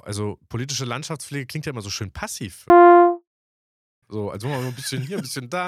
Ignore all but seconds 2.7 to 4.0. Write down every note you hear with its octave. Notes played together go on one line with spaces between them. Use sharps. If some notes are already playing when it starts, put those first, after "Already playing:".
Already playing: F4